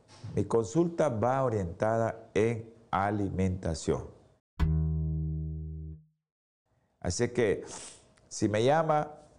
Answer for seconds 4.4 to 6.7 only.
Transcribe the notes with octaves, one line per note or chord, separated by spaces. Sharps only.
D#2 D#3